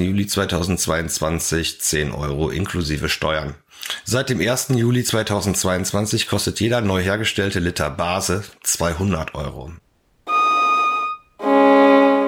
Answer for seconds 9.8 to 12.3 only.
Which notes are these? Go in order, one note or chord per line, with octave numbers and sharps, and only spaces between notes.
D#6
G#3 C#4